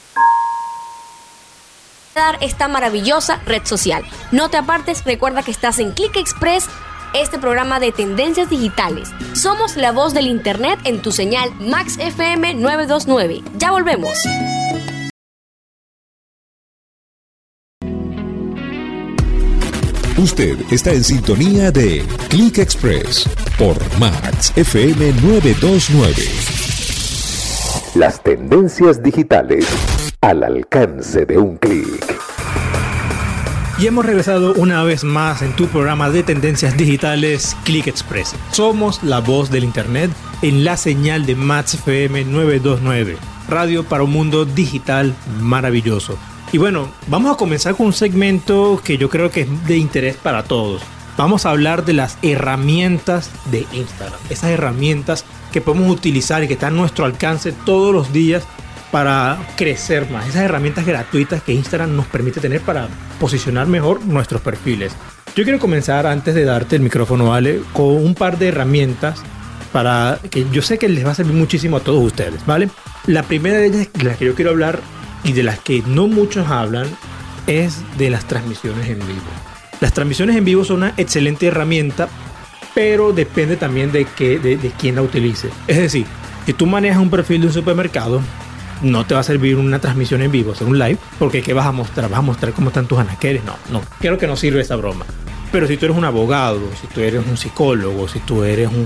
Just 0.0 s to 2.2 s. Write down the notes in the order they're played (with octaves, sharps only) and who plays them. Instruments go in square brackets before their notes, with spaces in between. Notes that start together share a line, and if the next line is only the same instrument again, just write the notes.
[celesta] A#5 C6 G#6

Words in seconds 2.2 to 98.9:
dar esta maravillosa red social. No te apartes, recuerda que estás en Click Express este programa de tendencias digitales. Somos la voz del Internet en tu señal Max FM 929. Ya volvemos. Usted está en sintonía de Click Express por Max FM 929. Las tendencias digitales al alcance de un clic. Y hemos regresado una vez más en tu programa de tendencias digitales Click Express. Somos la voz del Internet en la señal de Max FM 929, radio para un mundo digital maravilloso. Y bueno, vamos a comenzar con un segmento que yo creo que es de interés para todos. Vamos a hablar de las herramientas de Instagram. Esas herramientas que podemos utilizar y que están a nuestro alcance todos los días para crecer más, esas herramientas gratuitas que Instagram nos permite tener para posicionar mejor nuestros perfiles. Yo quiero comenzar antes de darte el micrófono, ¿vale? Con un par de herramientas para que yo sé que les va a servir muchísimo a todos ustedes, ¿vale? La primera de ellas, de las que yo quiero hablar y de las que no muchos hablan, es de las transmisiones en vivo. Las transmisiones en vivo son una excelente herramienta, pero depende también de, que, de, quién la utilice. Es decir, si tú manejas un perfil de un supermercado, no te va a servir una transmisión en vivo, hacer un live, porque ¿qué vas a mostrar? ¿Vas a mostrar cómo están tus anaqueles? No, no, creo que no sirve esa broma. Pero si tú eres un abogado, si tú eres un psicólogo, si tú eres un